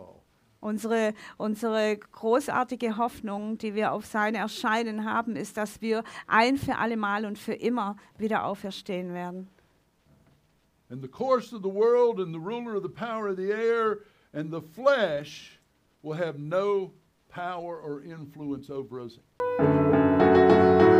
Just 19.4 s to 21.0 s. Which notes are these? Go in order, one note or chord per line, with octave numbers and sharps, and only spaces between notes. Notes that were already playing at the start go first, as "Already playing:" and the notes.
Already playing: B4
F#2 D3 A3
F#2 D3 A3
F#2 F#3 A3 F#4
F#4
F#2 F#3 A3 F#4
A2 F#3 A3 F#4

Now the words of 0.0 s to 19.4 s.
all. Unsere, unsere großartige Hoffnung, die wir auf sein Erscheinen haben, ist, dass wir ein für alle Mal und für immer wieder auferstehen werden. And the course of the world and the ruler of the power of the air and the flesh will have no power or influence over us